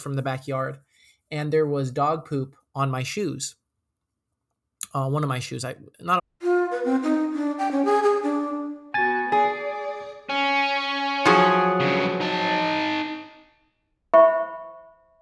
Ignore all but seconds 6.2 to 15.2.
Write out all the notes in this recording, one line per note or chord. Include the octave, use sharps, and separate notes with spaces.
F4
B4
C4
D#4
D4
G5
C#4
G#4
G#4
D4
B3 F#4 G#5 A6
G#4 D5
C#4
F3 F#3 G#4
G2 C#3
D#4 A5
C5 E5 B5 C#6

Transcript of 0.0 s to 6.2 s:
from the backyard and there was dog poop on my shoes uh, one of my shoes. I not